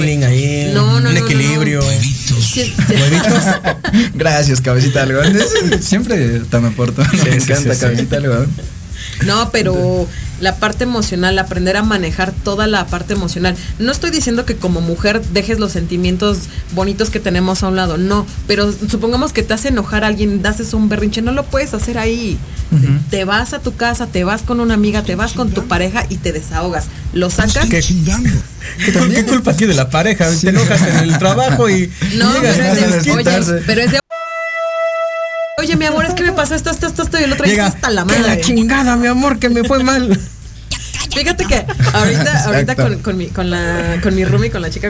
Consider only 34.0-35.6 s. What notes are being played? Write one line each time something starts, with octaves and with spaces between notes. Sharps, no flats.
E5